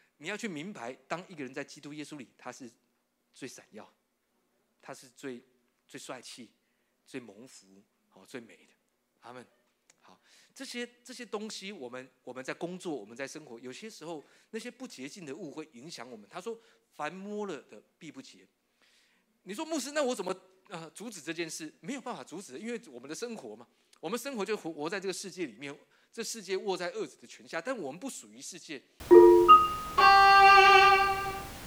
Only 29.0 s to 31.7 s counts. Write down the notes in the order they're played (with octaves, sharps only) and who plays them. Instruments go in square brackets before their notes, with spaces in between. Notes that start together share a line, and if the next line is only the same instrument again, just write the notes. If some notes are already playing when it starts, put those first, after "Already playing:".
[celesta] F4 A4
D#6 F7
[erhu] G4 [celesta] C#6